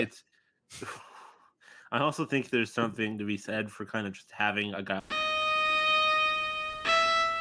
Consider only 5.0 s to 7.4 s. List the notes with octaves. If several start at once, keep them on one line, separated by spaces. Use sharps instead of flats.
D#5
E5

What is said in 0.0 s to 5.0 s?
it's. I also think there's something to be said for kind of just having a guy